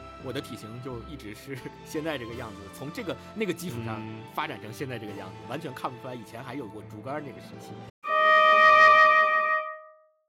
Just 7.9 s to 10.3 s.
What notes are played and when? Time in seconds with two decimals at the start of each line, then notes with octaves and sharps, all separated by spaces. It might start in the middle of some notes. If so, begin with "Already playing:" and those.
8.08 D#5 D6